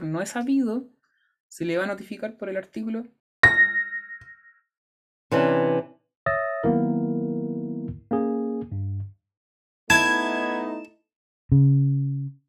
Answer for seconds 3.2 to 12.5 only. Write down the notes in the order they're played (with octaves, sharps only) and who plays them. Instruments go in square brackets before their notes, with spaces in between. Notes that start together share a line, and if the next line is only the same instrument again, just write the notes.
[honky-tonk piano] A#6
[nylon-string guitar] C3 E3 C#4 D4
[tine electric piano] C#5 E5 D#6 E6 A6 A#6
D#3 F#3 A#3 B3 E4 A#4
A#3 C#4 G#4
G2
[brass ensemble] A3 B3 D#4 [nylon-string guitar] E4 [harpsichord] A5 [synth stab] G#6
[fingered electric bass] C#3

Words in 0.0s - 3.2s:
no es sabido, se le va a notificar por el artículo